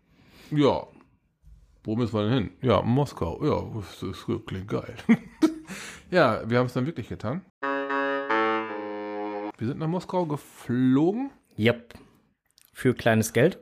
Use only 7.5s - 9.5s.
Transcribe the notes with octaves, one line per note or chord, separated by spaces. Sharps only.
C#3
C#3
A2
G#2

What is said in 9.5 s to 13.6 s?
Wir sind nach Moskau geflogen Yep. Für kleines Geld.